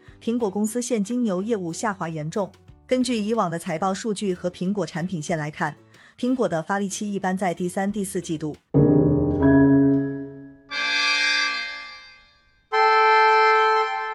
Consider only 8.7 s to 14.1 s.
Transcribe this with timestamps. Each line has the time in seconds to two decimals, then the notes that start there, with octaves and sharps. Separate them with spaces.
8.74 F1 D#2 D4 G#4 A#4
9.40 C#3 E5 G#6
10.72 A#3 D4 C5 G#5 D6
12.73 A4 G5 C6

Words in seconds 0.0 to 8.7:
苹果公司现金流业务下滑严重。根据以往的财报数据和苹果产品线来看，苹果的发力期一般在第三、第四季度。